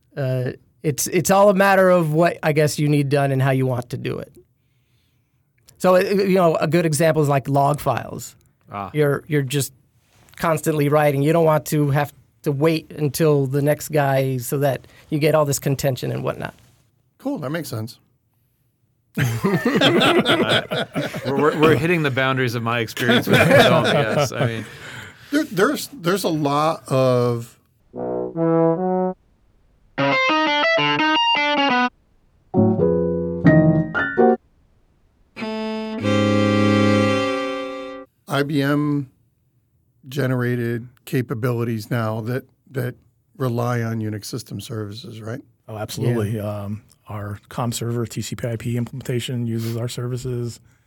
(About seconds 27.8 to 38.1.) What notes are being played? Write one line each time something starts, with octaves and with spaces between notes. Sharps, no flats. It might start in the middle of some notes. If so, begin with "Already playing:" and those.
B1
E3
F#3
C#3
C5
D#4
D4
E5
D3
D#4
A#5
D4
C#4
B3
A2 F#3
F2 G#4 B4
F1 D#3 E3 D#5 A#6
F6 F#6 A6
A#3 F#4 G4 A#4 C5 F#5
A3
G#2 C#4 G4 C5